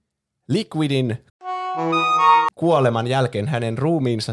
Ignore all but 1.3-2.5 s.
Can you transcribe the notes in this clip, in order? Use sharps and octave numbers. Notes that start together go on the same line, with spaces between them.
F#4
E3
D#6
A#4 A#5 C#6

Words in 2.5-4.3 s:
kuoleman jälkeen hänen ruumiinsa